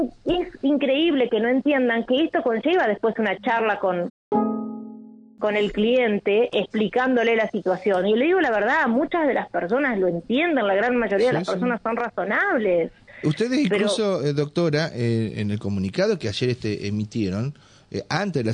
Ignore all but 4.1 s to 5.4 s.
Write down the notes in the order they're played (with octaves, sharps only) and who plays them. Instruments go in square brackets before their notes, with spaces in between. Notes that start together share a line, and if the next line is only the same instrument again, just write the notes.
[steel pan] A3 C4 G#4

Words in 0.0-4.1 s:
es increíble que no entiendan que esto conlleva después una charla con,